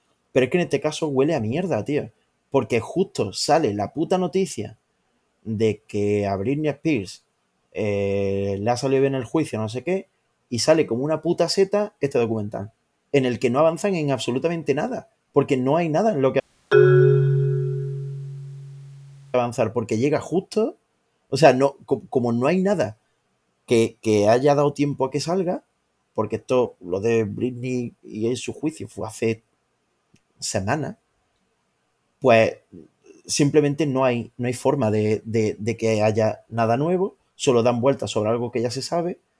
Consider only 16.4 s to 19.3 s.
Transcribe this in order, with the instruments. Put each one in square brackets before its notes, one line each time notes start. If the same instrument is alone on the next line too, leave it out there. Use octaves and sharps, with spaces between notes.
[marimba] C#3 F#4 G#4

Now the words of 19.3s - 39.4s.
avanzar, porque llega justo, o sea, no, co- como no hay nada que, haya dado tiempo a que salga, porque esto, lo de Britney y su juicio fue hace semanas, pues simplemente no hay, no hay forma de, que haya nada nuevo, solo dan vueltas sobre algo que ya se sabe,